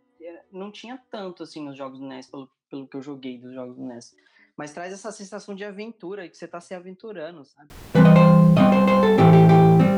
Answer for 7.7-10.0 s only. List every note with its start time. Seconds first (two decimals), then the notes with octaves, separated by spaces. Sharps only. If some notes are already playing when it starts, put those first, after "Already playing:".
7.95 E3 G3 C4 B4
8.05 D#5
8.16 C5
8.56 B2 G3 C4 D#5
8.72 C5
8.88 C5
9.03 A4
9.18 A2 E3 A3 C4 G4
9.33 G4
9.49 G4
9.80 G3 C4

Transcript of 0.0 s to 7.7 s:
é, não tinha tanto assim nos jogos do NES, pelo, pelo que eu joguei dos jogos do NES. Mas traz essa sensação de aventura, que você tá se aventurando, sabe?